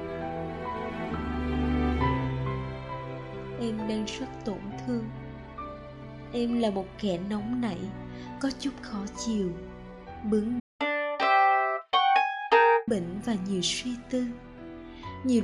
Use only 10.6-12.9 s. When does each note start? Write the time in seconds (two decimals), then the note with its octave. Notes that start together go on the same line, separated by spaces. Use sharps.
10.81 D4
11.20 G4 C5 E5
11.93 F#5 G5 C#6
12.16 G#5
12.52 G#4 A#4 G5 A5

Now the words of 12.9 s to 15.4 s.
bỉnh và nhiều suy tư. Nhiều